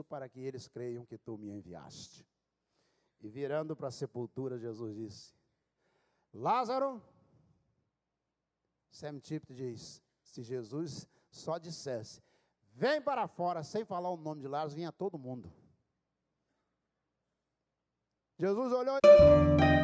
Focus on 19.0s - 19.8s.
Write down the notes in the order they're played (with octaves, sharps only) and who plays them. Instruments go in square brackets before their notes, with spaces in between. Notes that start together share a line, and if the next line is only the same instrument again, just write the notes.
[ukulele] D5
[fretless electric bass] E2 D3
[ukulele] D#5 G5